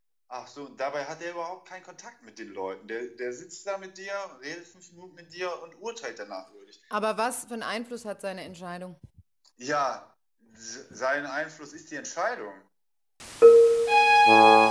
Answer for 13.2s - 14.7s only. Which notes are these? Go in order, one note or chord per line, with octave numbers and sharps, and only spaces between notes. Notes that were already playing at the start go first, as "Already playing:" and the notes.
A#4
G#5
A2